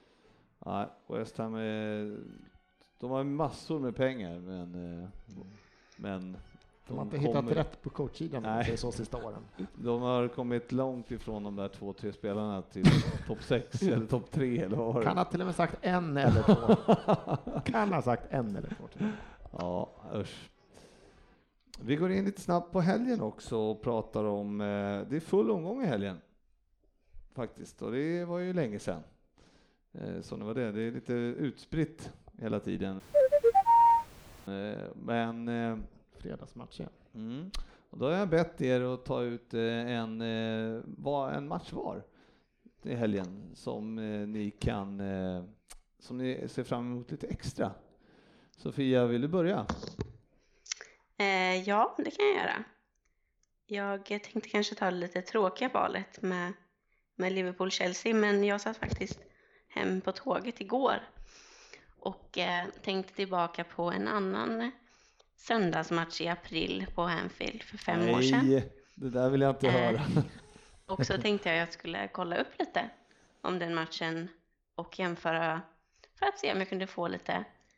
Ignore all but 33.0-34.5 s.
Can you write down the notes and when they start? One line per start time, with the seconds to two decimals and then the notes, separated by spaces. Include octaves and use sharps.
33.14 D5
33.20 C5
33.32 D5
33.44 A#4
33.55 G5
33.66 A#5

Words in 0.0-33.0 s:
Nej, West Ham är, de har massor med pengar men, eh, men De har inte kommer- hittat rätt på coachsidan Nej. så sista åren. De har kommit långt ifrån de där två, tre spelarna till topp sex eller topp tre eller vad var det? Kan ha till och med sagt en eller två. kan ha sagt en eller två. Ja, usch. Vi går in lite snabbt på helgen också och pratar om, eh, det är full omgång i helgen. Faktiskt, och det var ju länge sedan. Eh, så det var det, det är lite utspritt hela tiden.